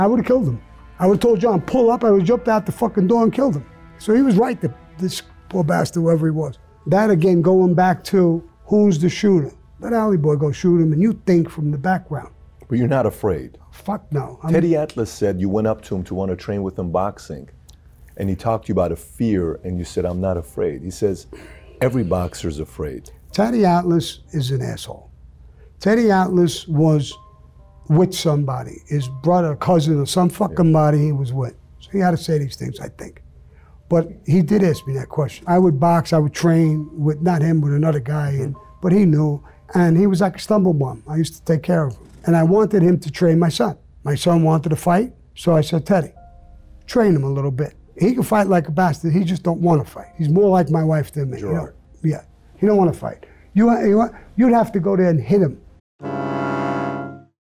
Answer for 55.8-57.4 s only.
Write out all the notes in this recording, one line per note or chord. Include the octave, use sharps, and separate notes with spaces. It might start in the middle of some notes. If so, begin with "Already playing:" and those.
G2 C#3 G#3 E4 F4 F5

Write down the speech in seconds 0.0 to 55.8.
would have killed him. I would have told John, pull up. I would have jumped out the fucking door and killed him. So he was right, this poor bastard, whoever he was. That again, going back to who's the shooter. Let Alley Boy go shoot him, and you think from the background. But you're not afraid. Fuck no. I'm- Teddy Atlas said you went up to him to want to train with him boxing, and he talked to you about a fear, and you said, I'm not afraid. He says, every boxer's afraid. Teddy Atlas is an asshole. Teddy Atlas was with somebody, his brother, cousin, or some fucking body he was with. So he had to say these things, I think. But he did ask me that question. I would box, I would train with not him, with another guy, and but he knew. And he was like a stumble bum. I used to take care of him. And I wanted him to train my son. My son wanted to fight, so I said, Teddy, train him a little bit. He can fight like a bastard. He just don't want to fight. He's more like my wife than me. you know? Yeah, he don't want to fight. You, you you'd have to go there and hit him